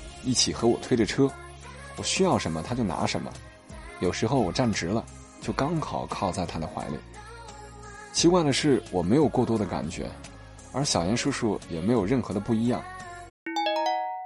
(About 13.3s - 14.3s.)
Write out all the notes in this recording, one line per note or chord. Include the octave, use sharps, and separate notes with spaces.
E4
G#5
D#5
A#5
F#5